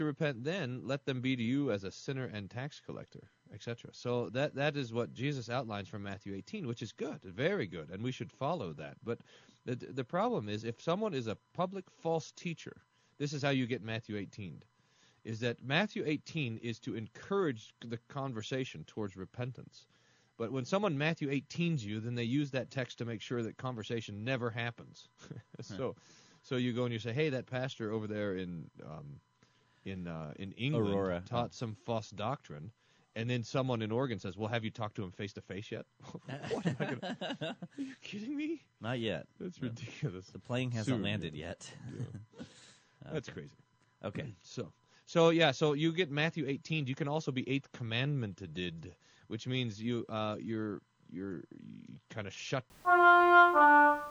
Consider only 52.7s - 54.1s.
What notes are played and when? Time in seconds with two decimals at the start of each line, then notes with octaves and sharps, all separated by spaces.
52.87 F4
53.54 D4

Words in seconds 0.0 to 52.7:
repent, then let them be to you as a sinner and tax collector, etc. So that that is what Jesus outlines from Matthew 18, which is good, very good, and we should follow that. But the the problem is if someone is a public false teacher, this is how you get Matthew 18. Is that Matthew 18 is to encourage the conversation towards repentance. But when someone Matthew 18s you, then they use that text to make sure that conversation never happens. so, so you go and you say, "Hey, that pastor over there in um, in uh, in England Aurora. taught some false doctrine," and then someone in Oregon says, "Well, have you talked to him face to face yet?" what am I gonna? Are you kidding me? Not yet. That's ridiculous. The plane hasn't Soon. landed yet. That's crazy. Okay. So, so yeah, so you get Matthew 18. You can also be eighth commandmented, which means you uh, you're you're you kind of shut